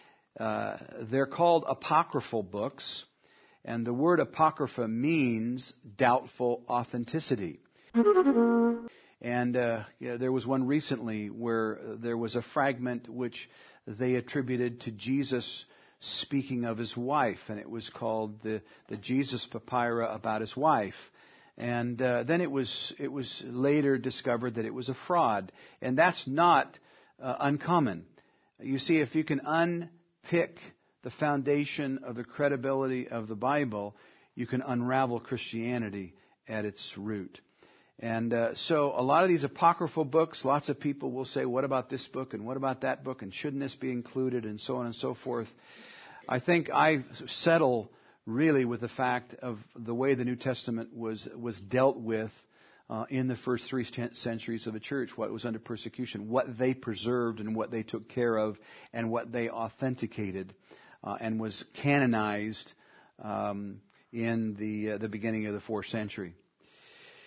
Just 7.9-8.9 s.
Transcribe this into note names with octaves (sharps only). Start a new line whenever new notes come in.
A#3
G#4
F#4
C#4
A#3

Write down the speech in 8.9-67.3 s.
And uh, yeah, there was one recently where there was a fragment which they attributed to Jesus speaking of his wife, and it was called the the Jesus papyra about his wife. And uh, then it was it was later discovered that it was a fraud, and that's not uh, uncommon. You see, if you can unpick the foundation of the credibility of the Bible, you can unravel Christianity at its root. And uh, so a lot of these apocryphal books, lots of people will say, what about this book and what about that book and shouldn't this be included and so on and so forth. I think I settle really with the fact of the way the New Testament was, was dealt with uh, in the first three centuries of the church, what was under persecution, what they preserved and what they took care of, and what they authenticated, uh, and was canonized um, in the uh, the beginning of the fourth century.